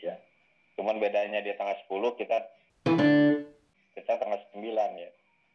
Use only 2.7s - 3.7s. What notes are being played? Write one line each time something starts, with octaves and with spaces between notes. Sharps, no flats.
E3 E4
D3 D4